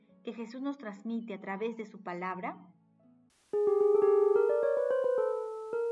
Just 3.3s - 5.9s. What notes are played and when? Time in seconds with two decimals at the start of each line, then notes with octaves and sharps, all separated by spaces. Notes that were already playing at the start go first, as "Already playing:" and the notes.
3.53 G#4
3.67 G4
3.81 G#4
3.95 A4
4.02 G4
4.08 G#4
4.22 A4
4.36 A#4
4.49 D5
4.63 C#5
4.77 B4
4.91 C5
5.04 B4
5.18 A4
5.73 A#4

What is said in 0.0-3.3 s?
que Jesús nos transmite a través de su palabra?